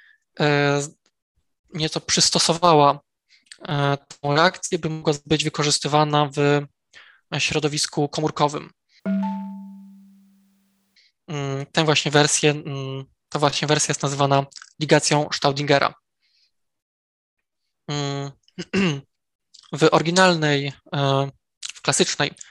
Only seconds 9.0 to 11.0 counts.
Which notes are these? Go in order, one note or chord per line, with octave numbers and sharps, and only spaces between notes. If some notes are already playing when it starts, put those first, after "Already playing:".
G3
A5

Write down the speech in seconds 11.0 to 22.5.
Mm, tę właśnie wersję, mm, ta właśnie wersja jest nazywana ligacją Staudingera. Mm, w oryginalnej, w klasycznej